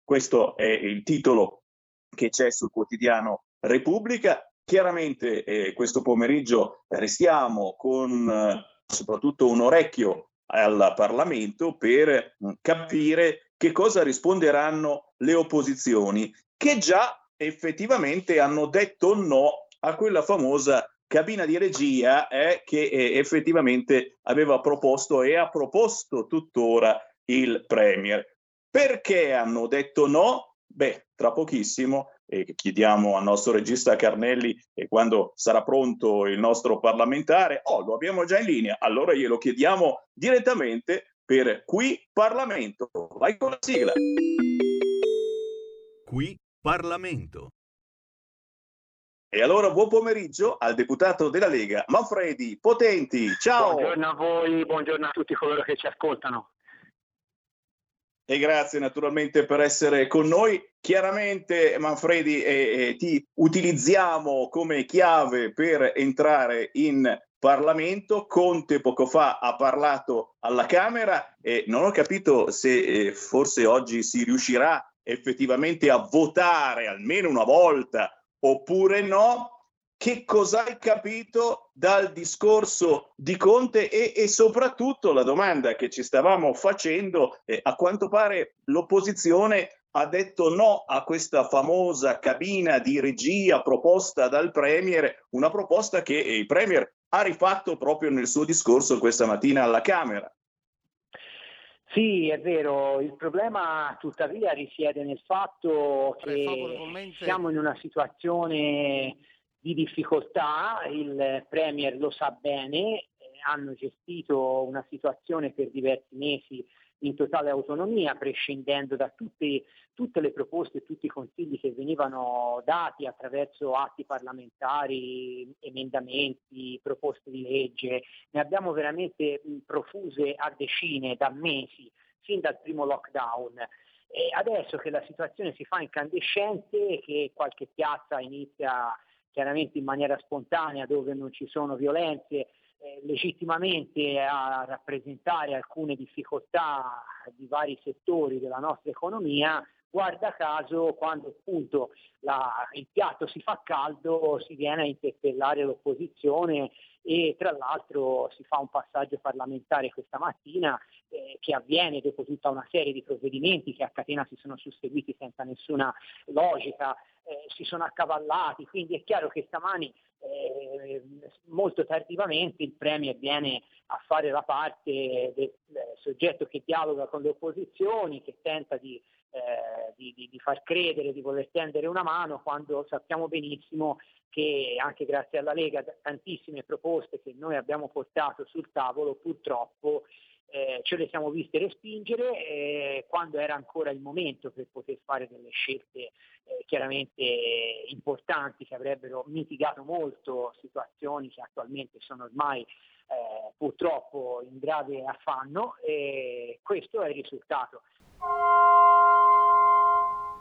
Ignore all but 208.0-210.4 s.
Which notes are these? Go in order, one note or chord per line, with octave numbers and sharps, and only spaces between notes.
G#4 F5 C6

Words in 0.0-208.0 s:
Questo è il titolo che c'è sul quotidiano Repubblica. Chiaramente eh, questo pomeriggio restiamo con eh, soprattutto un orecchio al Parlamento per mm, capire che cosa risponderanno le opposizioni che già effettivamente hanno detto no a quella famosa cabina di regia eh, che eh, effettivamente aveva proposto e ha proposto tuttora il Premier. Perché hanno detto no? Beh, tra pochissimo e chiediamo al nostro regista Carnelli e quando sarà pronto il nostro parlamentare, oh, lo abbiamo già in linea, allora glielo chiediamo direttamente per Qui Parlamento. Vai con la sigla. Qui Parlamento. E allora buon pomeriggio al deputato della Lega, Manfredi Potenti. Ciao. Buongiorno a voi, buongiorno a tutti coloro che ci ascoltano e grazie naturalmente per essere con noi. Chiaramente, Manfredi, eh, eh, ti utilizziamo come chiave per entrare in Parlamento. Conte poco fa ha parlato alla Camera e non ho capito se eh, forse oggi si riuscirà effettivamente a votare almeno una volta oppure no che cosa hai capito dal discorso di Conte e, e soprattutto la domanda che ci stavamo facendo, eh, a quanto pare l'opposizione ha detto no a questa famosa cabina di regia proposta dal Premier, una proposta che il Premier ha rifatto proprio nel suo discorso questa mattina alla Camera. Sì, è vero, il problema tuttavia risiede nel fatto che siamo in una situazione di difficoltà, il Premier lo sa bene, eh, hanno gestito una situazione per diversi mesi in totale autonomia, prescindendo da tutti, tutte le proposte e tutti i consigli che venivano dati attraverso atti parlamentari, emendamenti, proposte di legge. Ne abbiamo veramente profuse a decine da mesi, fin dal primo lockdown. E adesso che la situazione si fa incandescente, che qualche piazza inizia chiaramente in maniera spontanea dove non ci sono violenze, eh, legittimamente a rappresentare alcune difficoltà di vari settori della nostra economia, guarda caso quando appunto la, il piatto si fa caldo si viene a interpellare l'opposizione e tra l'altro si fa un passaggio parlamentare questa mattina eh, che avviene dopo tutta una serie di provvedimenti che a catena si sono susseguiti senza nessuna logica, eh, si sono accavallati, quindi è chiaro che stamani eh, molto tardivamente il Premier viene a fare la parte del, del soggetto che dialoga con le opposizioni, che tenta di, eh, di, di, di, far credere, di voler tendere una mano, quando sappiamo benissimo che anche grazie alla Lega tantissime proposte che noi abbiamo portato sul tavolo purtroppo eh, ce le siamo viste respingere eh, quando era ancora il momento per poter fare delle scelte eh, chiaramente importanti che avrebbero mitigato molto situazioni che attualmente sono ormai eh, purtroppo in grave affanno e questo è il risultato.